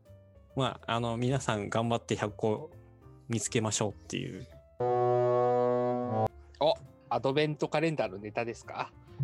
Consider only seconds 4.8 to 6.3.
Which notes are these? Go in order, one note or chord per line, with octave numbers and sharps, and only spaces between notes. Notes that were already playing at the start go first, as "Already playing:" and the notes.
Already playing: B2
A2